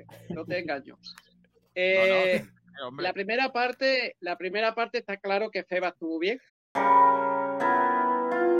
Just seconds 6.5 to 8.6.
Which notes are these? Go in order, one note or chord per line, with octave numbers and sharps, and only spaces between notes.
C#3 G3 A#4
B3 E4 A#4
F4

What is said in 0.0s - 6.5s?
eh, no te engaño. La primera parte, la primera parte está claro que Feba estuvo bien.